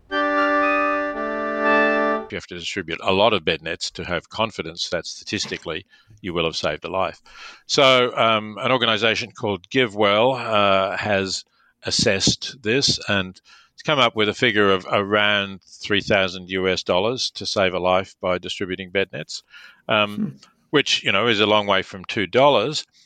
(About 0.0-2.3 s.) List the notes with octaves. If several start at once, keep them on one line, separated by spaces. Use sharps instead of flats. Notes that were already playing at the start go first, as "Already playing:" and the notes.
D4 G4 G6
F6
D#6
A3 D4 G4
A5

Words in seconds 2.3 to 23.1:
You have to distribute a lot of bed nets to have confidence that statistically you will have saved a life. So, um, an organization called GiveWell uh, has assessed this and come up with a figure of around 3,000 US dollars to save a life by distributing bed nets, um, hmm. which, you know, is a long way from $2.